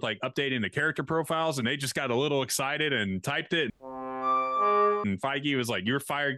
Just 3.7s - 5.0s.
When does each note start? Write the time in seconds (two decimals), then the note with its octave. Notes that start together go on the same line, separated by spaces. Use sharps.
3.83 C3
4.21 D6
4.58 G#3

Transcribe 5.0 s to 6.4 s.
and Feige was like you're fired.